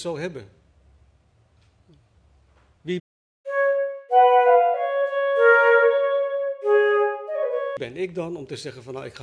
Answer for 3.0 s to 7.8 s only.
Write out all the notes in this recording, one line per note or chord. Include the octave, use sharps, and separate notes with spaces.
C#5
B4 F#5
F#5
F5
C#5
C#5
A#4
G#4 C#5
D#5
C#5
B4
C#5